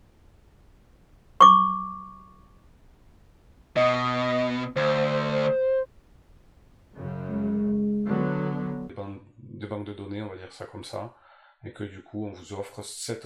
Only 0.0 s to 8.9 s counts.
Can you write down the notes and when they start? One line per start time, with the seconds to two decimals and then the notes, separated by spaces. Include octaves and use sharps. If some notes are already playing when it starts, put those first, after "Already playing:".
1.41 C#6 D6
3.76 B2 D#5
4.76 D2 C5
6.95 F#2 C#3
7.30 G#3
8.05 D3 F#3 B3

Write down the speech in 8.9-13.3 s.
banques, des banques de données, on va dire ça comme ça, et que du coup on vous offre cette